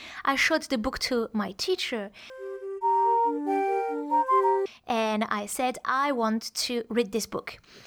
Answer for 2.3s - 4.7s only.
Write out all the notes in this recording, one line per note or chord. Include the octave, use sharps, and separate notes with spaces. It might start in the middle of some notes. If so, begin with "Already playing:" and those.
Already playing: C5
G4
G4
G4 A#5
A#4
D4
G4 G5
A#4
D4
C5 A#5
G4 C6
A#5